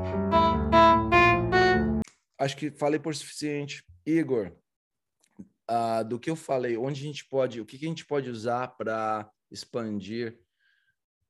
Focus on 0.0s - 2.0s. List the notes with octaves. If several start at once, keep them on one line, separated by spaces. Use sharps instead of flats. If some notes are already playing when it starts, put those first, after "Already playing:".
Already playing: F#2 F#3
G3
D2 E4
D2
A2 E4
A2
A#1 F4
F3
A3 F#4
D2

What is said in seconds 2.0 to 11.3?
acho que falei por suficiente. Igor, uh, do que eu falei, onde a gente pode, o que, que a gente pode usar para expandir